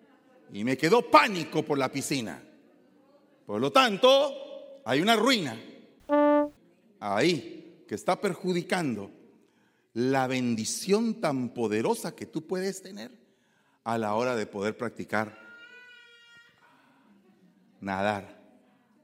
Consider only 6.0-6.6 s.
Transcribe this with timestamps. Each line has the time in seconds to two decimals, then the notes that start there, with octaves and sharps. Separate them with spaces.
6.10 D4